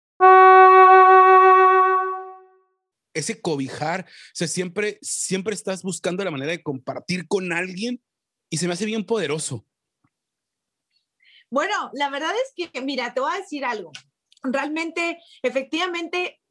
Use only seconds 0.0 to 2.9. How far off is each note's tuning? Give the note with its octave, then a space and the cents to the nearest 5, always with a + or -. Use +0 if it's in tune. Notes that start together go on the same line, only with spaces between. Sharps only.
F#4 +25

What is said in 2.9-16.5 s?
ese cobijar, o sea, siempre, siempre estás buscando la manera de compartir con alguien y se me hace bien poderoso. Bueno, la verdad es que, mira, te voy a decir algo. Realmente, efectivamente,